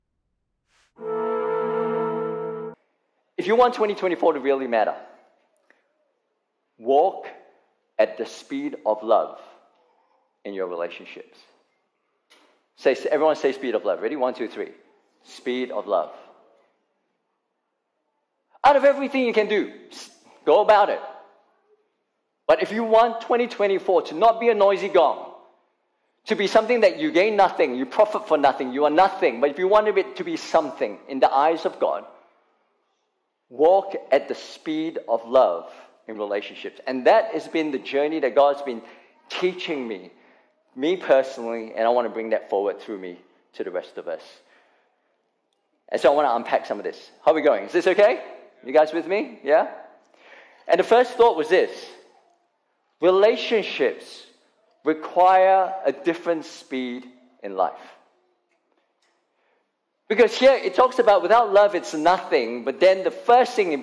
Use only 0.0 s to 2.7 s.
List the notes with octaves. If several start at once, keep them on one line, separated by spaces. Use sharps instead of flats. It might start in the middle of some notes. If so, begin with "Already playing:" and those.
E3 A#3 A4